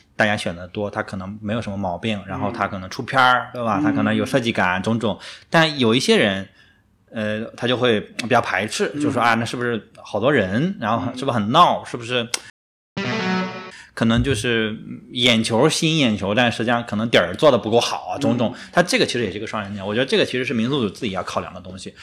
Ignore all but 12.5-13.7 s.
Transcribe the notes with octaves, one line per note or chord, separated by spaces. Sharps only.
G3
B2
A3
F#3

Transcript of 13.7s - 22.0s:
可能就是眼球吸引眼球，但实际上可能底儿做的不够好啊，种种。他这个其实也是一个双刃剑，我觉得这个其实是民宿主自己要考量的东西。